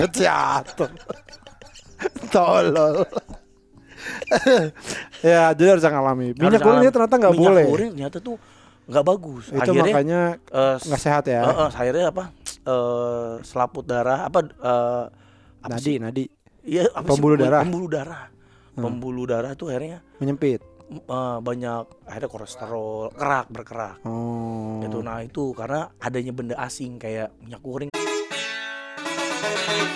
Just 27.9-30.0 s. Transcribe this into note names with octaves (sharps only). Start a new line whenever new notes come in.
E4 G#4
E4 G#4
A3 C#4
D4
C#4 E4
C#4 E4
B3 D4
G#3 B3
F#3 A3
E3 G#3
D4 F#4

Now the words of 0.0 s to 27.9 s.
ke jatuh tolol. Ya jadi harus yang alami. Minyak dia ternyata nggak Minyak boleh. goreng ternyata tuh nggak bagus. Itu akhirnya makanya eh, nggak sehat ya. eh, eh, akhirnya apa? Eh, selaput darah apa eh, apa nadi sih? nadi Iya, apa sih? Pembuluh darah. Hmm. pembuluh darah. Pembuluh darah tuh akhirnya menyempit? Eh, banyak akhirnya kolesterol kerak berkerak. Oh. Gitu. Nah itu karena adanya benda asing kayak minyak goreng